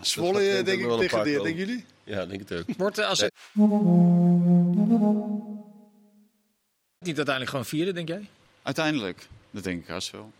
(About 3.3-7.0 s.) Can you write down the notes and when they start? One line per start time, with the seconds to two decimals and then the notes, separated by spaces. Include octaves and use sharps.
3.56 G#3
3.69 G#3
3.83 F3
4.75 G#3
4.88 A#3
4.99 G#3